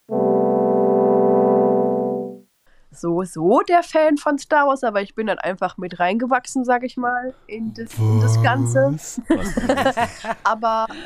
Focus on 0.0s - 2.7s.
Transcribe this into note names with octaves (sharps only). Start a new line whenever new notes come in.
C3 G3 A3 B3